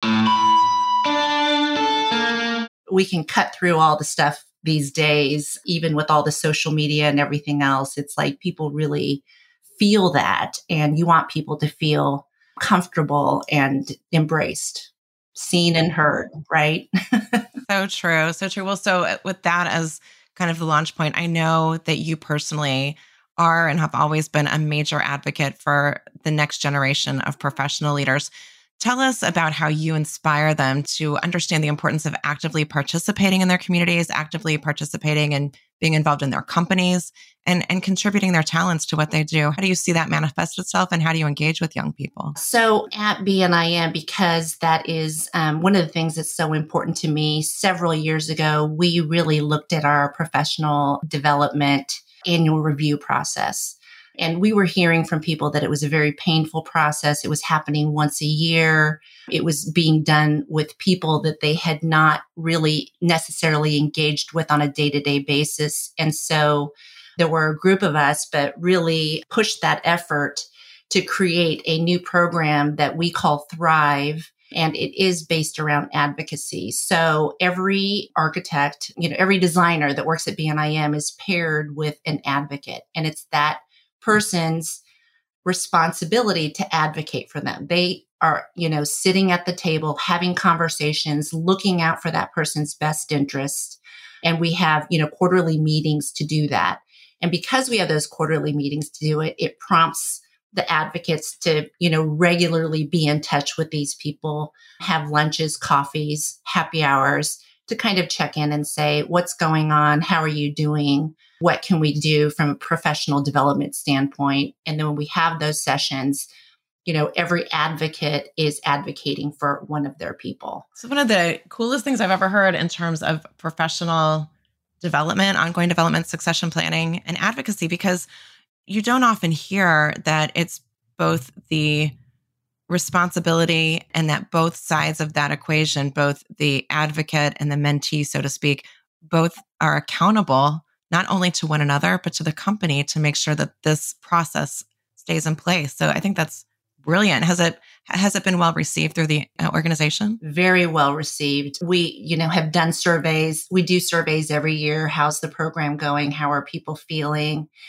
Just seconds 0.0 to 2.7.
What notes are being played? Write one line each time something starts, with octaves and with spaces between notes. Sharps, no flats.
A2
B5
D4
A4
A#3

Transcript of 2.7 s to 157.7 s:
we can cut through all the stuff these days, even with all the social media and everything else. It's like people really feel that and you want people to feel comfortable and embraced, seen and heard, right? so true. So true. Well, so uh, with that as kind of the launch point, I know that you personally are and have always been a major advocate for the next generation of professional leaders. Tell us about how you inspire them to understand the importance of actively participating in their communities, actively participating and being involved in their companies, and, and contributing their talents to what they do. How do you see that manifest itself and how do you engage with young people? So at BNIM, because that is um, one of the things that's so important to me, several years ago, we really looked at our professional development annual review process. And we were hearing from people that it was a very painful process. It was happening once a year. It was being done with people that they had not really necessarily engaged with on a day to day basis. And so there were a group of us, but really pushed that effort to create a new program that we call Thrive and it is based around advocacy. So every architect, you know, every designer that works at BNIM is paired with an advocate and it's that person's responsibility to advocate for them. They are, you know, sitting at the table, having conversations, looking out for that person's best interest. And we have, you know, quarterly meetings to do that. And because we have those quarterly meetings to do it, it prompts the advocates to, you know, regularly be in touch with these people, have lunches, coffees, happy hours to kind of check in and say, what's going on? How are you doing? What can we do from a professional development standpoint? And then when we have those sessions, you know, every advocate is advocating for one of their people. So, one of the coolest things I've ever heard in terms of professional development, ongoing development, succession planning, and advocacy, because you don't often hear that it's both the responsibility and that both sides of that equation, both the advocate and the mentee, so to speak, both are accountable not only to one another, but to the company to make sure that this process stays in place. So I think that's brilliant. Has it has it been well received through the uh, organization? Very well received. We, you know, have done surveys. We do surveys every year. How's the program going? How are people feeling?